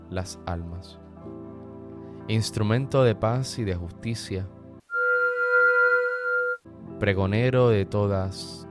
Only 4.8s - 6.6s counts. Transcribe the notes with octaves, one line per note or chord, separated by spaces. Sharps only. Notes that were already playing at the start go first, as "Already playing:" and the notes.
B4 F6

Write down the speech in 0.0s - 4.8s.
las almas. Instrumento de paz y de justicia,